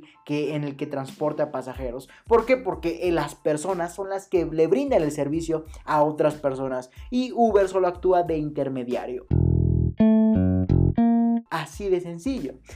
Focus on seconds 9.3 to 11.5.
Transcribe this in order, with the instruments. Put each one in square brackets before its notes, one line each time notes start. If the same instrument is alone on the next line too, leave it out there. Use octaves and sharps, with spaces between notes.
[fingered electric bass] E1
A3
F#2
F1
A#3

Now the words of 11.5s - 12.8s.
Así de sencillo.